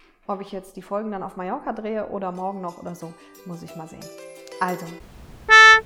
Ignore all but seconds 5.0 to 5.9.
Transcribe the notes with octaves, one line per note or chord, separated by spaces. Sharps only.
A4